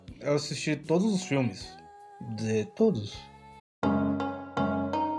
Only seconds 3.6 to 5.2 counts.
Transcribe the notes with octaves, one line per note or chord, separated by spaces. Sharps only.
F#2 C#3 G#3 C#4
C#4
F#2 C#3 G#3 C#4
D#4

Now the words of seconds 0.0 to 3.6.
eu assisti todos os filmes. De todos.